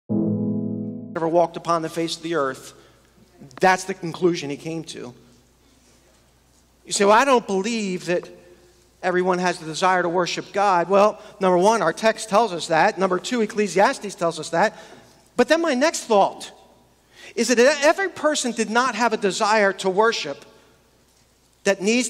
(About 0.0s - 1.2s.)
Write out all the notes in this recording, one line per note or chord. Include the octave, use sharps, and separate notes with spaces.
A2 E3 G#3 B3 E4